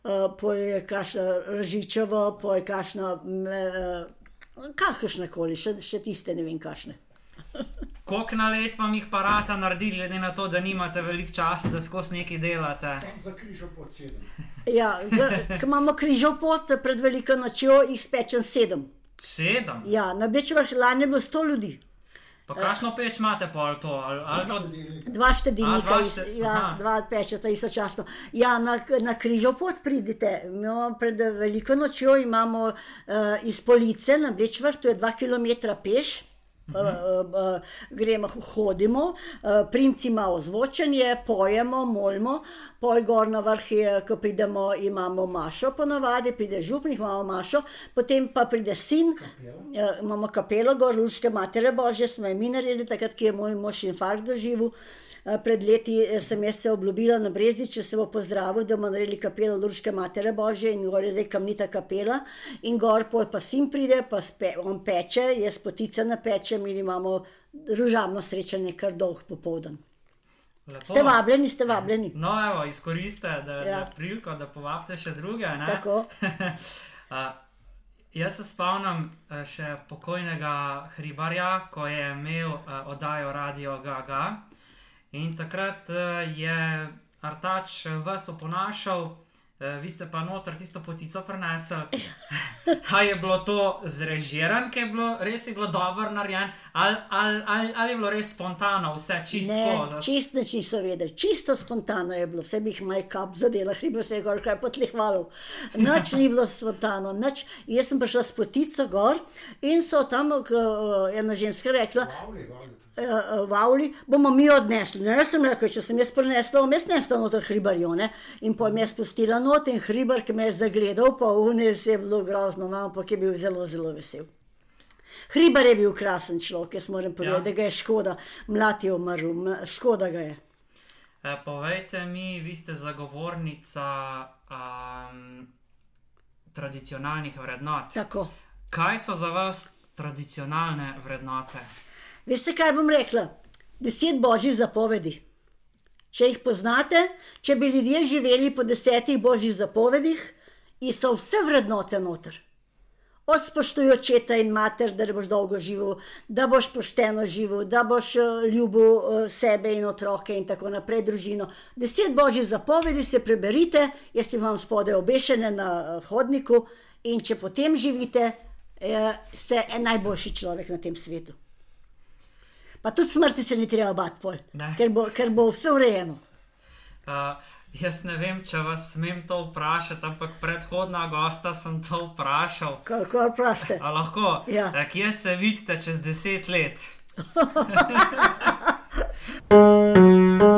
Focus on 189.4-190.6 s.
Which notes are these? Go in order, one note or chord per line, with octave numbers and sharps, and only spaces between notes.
G#3
F#3
G#3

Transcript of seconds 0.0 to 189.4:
poj kašno ržičevo, poj kašno, uh, kakršne koli, še, še tiste ne vem kašne. Koliko na let vam jih parata naredi, glede na to, da nimate veliko časa, da skozi nekaj delate? Sam za križo pod sedem. Ja, z- ko imamo križov pot pred veliko nočjo, jih spečem sedem. Sedem. Ja, na Bečevah lani je bilo sto ljudi, Pa kakšno peč imate pol to? Ali, ali to... dva štedilnika, A, dva šte- ja, dva pečeta istočasno. Ja, na, na križov pot pridite. No, pred veliko nočjo imamo uh, iz Police na to je dva km peš. Uh, uh, uh, gremo, hodimo, uh, princ ima ozvočenje, pojemo, molimo, pol gor na vrh, je, ko pridemo, imamo mašo, ponavadi pride župnik, imamo mašo, potem pa pride sin, Ja, imamo kapelo, gor, Luške matere Božje, smo jo mi naredili, takrat, ko je moj mož infarkt doživel. Eh, Pred leti eh, sem jaz se obljubila na Brezič, če se bo pozdravil, da bomo naredili kapelo Luške matere Božje in gor je zdaj kamnita kapela. In gor pol pa sin pride, pa spe, on peče, jaz potica napečem in imamo družabno srečanje kar dolg popoldan. Lepo. Ste vabljeni, ste vabljeni. No, evo, izkoriste, da Ja. ja. priliko, da povabite še druge. Ne? Tako. uh, jaz se spomnim še pokojnega Hribarja, ko je imel uh, oddajo Radio Gaga. In takrat uh, je Artač uh, vas oponašal, uh, vi ste pa noter tisto potico prenesli. A je bilo to zrežiran, ki je bilo res je bilo dobro narejen, ali, ali, ali, ali je bilo res spontano, vse čisto? Ne, za- čist nič niso vedeli, čisto spontano je bilo, vse bi jih maj kap zadela, hribo se je gor kaj potlihvalo. Nič ni bilo spontano, nič. Jaz sem prišla s potico gor in so tam, eh, ena ženska rekla, Vavli, vavli. eh, eh, Vavli, bomo mi odnesli. Ne, jaz sem rekel, če sem jaz prinesla, bom jaz nesla noter hribarjo. Ne? In potem je spustila not in hribar, ki me je zagledal, pa unes je bilo grozno, no, ampak je bil zelo, zelo vesel. Hribar je bil krasen človek, jaz moram povedati, Ja. da ga je škoda, mlad je umrl, škoda ga je. E, povejte mi, vi ste zagovornica um, tradicionalnih vrednot. Tako. Kaj so za vas tradicionalne vrednote? Veste, kaj bom rekla? Deset božjih zapovedi. Če jih poznate, če bi ljudje živeli po desetih božjih zapovedih, in so vse vrednote noter. Od spoštuj očeta in mater, da boš dolgo živel, da boš pošteno živel, da boš eh, ljubil eh, sebe in otroke in tako naprej, družino. Deset božjih zapovedi se preberite, jaz si vam spode obešene na eh, hodniku in če potem živite, ste en najboljši človek na tem svetu. Pa tudi smrti se ni treba bati, pol, Ne. ker, bo, ker bo vse urejeno. Uh, jaz ne vem, če vas smem to vprašati, ampak predhodna gosta sem to vprašal. Kako vprašate? A lahko? Ja. E, Kje se vidite čez deset let?